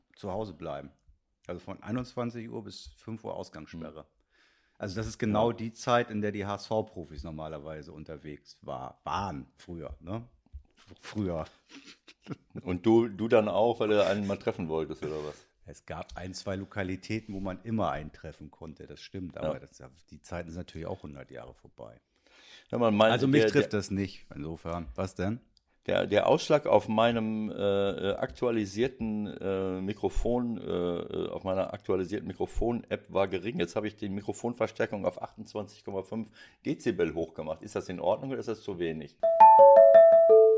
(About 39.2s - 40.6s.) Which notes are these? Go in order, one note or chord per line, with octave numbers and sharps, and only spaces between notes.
E5
A5
C#5
E5
E5
E5
A4